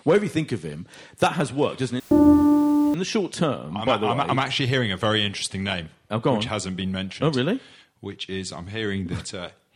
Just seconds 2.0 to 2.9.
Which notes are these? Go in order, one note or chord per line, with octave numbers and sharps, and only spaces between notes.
D4